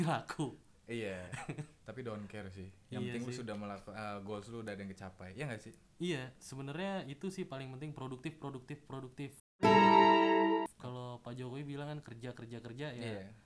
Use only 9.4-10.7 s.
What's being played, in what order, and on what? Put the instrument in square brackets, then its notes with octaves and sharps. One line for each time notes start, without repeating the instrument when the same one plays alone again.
[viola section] G3 A#5 [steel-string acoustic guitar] E4 A4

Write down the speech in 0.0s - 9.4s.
laku Iya. Tapi don't care sih. Yang Iya penting lu sih. sudah melakukan goals lu udah ada yang kecapai. Iya gak sih? iya sebenarnya itu sih paling penting produktif produktif produktif